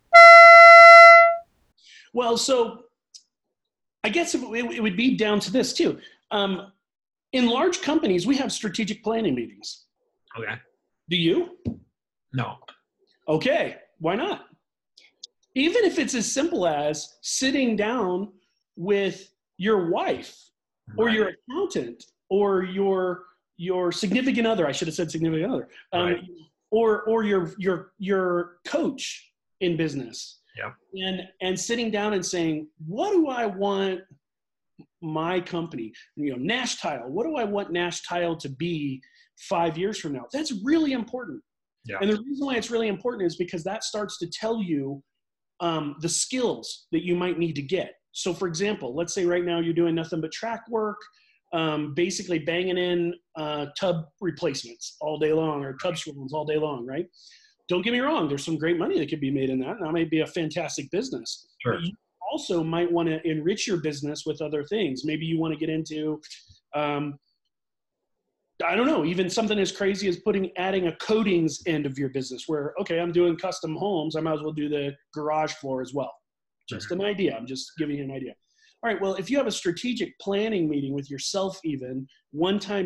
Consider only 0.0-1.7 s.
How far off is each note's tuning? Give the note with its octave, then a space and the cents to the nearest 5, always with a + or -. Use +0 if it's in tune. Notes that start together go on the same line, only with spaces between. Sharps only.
E5 +45